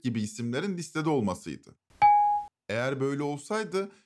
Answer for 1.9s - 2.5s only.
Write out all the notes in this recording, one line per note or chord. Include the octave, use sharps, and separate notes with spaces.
G#5